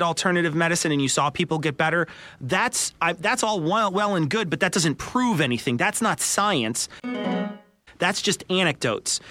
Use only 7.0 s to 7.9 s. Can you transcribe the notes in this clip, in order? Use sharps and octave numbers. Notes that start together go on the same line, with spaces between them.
B3
G#3
F#3 B3
G#3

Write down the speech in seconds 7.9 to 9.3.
That's just anecdotes.